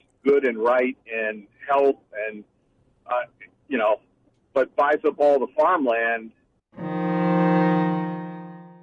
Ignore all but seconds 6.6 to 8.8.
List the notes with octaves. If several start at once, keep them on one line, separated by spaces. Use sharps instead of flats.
D#3 F3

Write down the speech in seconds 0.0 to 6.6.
good and right and health, and uh, you know, but buys up all the farmland